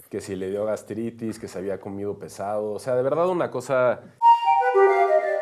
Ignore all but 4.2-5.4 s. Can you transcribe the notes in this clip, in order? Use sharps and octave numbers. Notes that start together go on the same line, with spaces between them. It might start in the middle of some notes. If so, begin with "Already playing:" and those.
A#5
G5
B4
G4
F5
D#5
D5